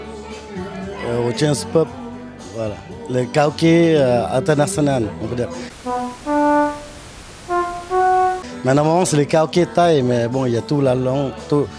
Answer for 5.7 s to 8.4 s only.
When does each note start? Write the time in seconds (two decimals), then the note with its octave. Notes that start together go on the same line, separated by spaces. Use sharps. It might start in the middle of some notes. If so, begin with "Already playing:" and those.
5.86 B3
6.27 D4
7.50 F4
7.91 F#4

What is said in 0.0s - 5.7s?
Euh, au James Pub. Voilà. Le karaoké euh, international, on peut dire.